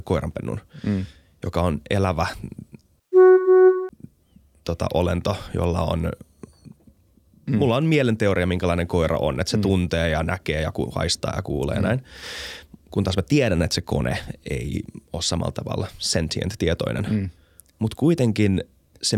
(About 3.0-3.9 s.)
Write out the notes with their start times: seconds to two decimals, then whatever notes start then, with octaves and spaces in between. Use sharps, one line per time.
3.13 F#4
3.46 F#4